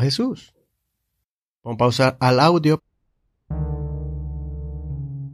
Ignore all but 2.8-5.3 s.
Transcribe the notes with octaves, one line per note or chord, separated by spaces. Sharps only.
C#2 D3 D#3
C#3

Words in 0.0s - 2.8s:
Jesús? Pon pausa al audio